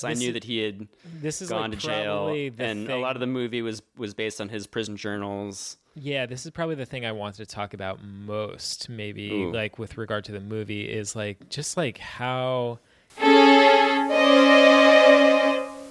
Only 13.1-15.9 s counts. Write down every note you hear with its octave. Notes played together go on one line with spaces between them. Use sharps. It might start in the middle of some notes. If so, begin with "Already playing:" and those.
C#4 G#4 A4
C#4 C5 D5 D#5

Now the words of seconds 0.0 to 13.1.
I knew that he had this is gone like to jail, and a lot of the movie was was based on his prison journals. Yeah, this is probably the thing I wanted to talk about most, maybe Ooh. like with regard to the movie, is like just like how